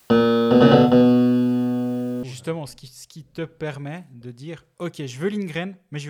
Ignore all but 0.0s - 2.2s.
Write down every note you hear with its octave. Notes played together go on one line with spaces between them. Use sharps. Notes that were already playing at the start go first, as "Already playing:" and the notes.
A#2
B2
A#2 C#3
B2 D3
B2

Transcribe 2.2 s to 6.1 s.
Justement, ce qui, ce qui te permet de dire Ok, je veux Lindgren, mais je